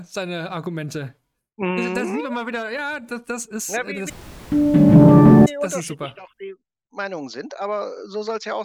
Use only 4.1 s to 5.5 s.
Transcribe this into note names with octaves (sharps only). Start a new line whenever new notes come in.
D4
D#3 G3 A3 C#4 D4
C#3 E3 F3 G#3 D4
D5
A3 C4 F#4